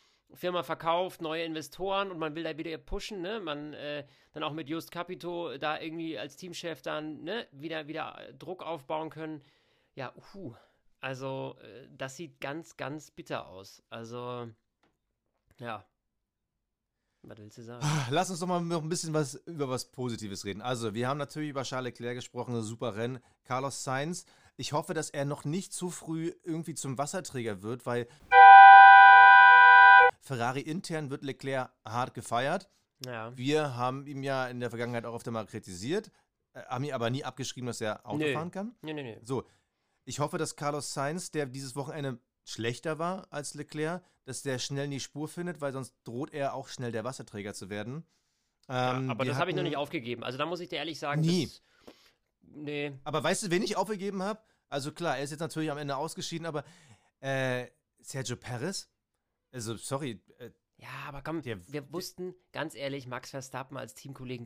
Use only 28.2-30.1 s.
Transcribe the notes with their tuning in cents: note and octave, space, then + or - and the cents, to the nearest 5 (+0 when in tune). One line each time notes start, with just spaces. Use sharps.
B4 +0 G5 +0